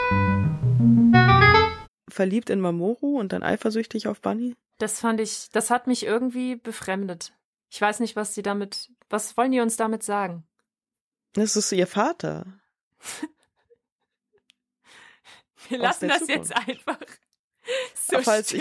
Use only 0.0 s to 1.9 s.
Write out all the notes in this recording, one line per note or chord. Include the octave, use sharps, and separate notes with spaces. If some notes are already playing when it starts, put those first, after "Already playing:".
Already playing: B4
G2
G2
D#3
B2
A#3
A#3
B2 F#4
F2 G4
G#4
F2
A4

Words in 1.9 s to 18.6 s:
verliebt in Mamoru und dann eifersüchtig auf Bunny. Das fand ich, das hat mich irgendwie befremdet. Ich weiß nicht, was die damit, was wollen die uns damit sagen? Das ist ihr Vater. Wir lassen das jetzt einfach so Falls stehen.